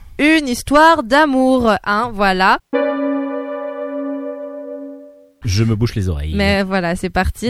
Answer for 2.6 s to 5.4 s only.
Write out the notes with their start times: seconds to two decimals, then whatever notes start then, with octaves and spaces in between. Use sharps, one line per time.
2.73 C#4 B4 D5